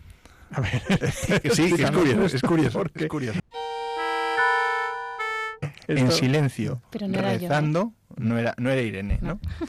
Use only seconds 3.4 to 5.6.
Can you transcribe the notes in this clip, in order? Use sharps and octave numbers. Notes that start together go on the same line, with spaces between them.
A#4 G5
E4
A4 B5 F#6 A6
A4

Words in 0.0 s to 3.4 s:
A ver, sí, es curioso, es curioso, porque es curioso.